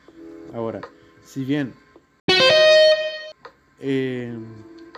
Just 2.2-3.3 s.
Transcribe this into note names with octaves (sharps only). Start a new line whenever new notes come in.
F#4
C5
D#5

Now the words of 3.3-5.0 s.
eh,